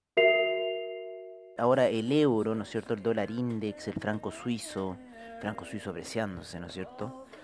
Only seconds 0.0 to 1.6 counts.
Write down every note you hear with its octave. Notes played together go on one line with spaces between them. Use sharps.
F#4 A#4 E5 C7 F7